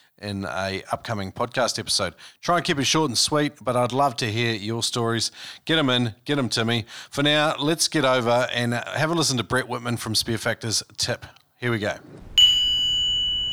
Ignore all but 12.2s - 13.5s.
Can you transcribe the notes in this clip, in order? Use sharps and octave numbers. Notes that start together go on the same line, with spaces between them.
F#7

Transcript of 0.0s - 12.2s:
in a upcoming podcast episode. Try and keep it short and sweet, but I'd love to hear your stories. Get them in, get them to me. For now, let's get over and have a listen to Brett Whitman from Spear Factor's tip. Here we go.